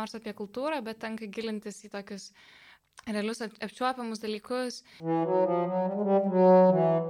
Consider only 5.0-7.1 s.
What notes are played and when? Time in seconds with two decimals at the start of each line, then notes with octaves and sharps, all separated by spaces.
5.01 E3
5.22 F#3
5.43 F3
5.64 F#3
5.85 G3
5.94 G#3
6.01 G3
6.21 G3
6.26 F#3
6.68 E3